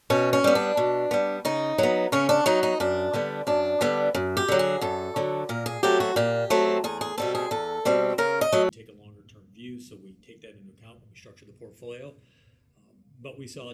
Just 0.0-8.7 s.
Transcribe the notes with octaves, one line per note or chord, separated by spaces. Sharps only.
B2 C#4
C#4
G3 B3
D4
B2
G3 B3
C#3 D#4
F#3 B3
C#3 C#4
D4
F#3 B3 D#4
D#4
F#2 D4
D3 G3 B3
F#2 D4
D3 G3 B3
F#2
G4
D3 F#3
G#4
F#2 A4
D3 F#3
A#2 A#4
G#4
F#3 A3 C4 G4
F#4
A#2 G4
F#3 A3 C4
E2 G#4
G#4
B2 G3 C4 A4
G#4
E2 A4
B2 G3 C4
C#3 A#4
D#5
F#3 A3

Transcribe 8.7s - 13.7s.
take a longer term view, so we take that into account when we structure the portfolio but we saw